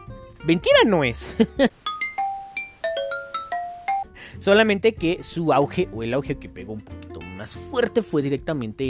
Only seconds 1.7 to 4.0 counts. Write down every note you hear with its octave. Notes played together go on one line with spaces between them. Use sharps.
D#6
C7
G5
D7
E5
C#5
F6
E6
F5
G5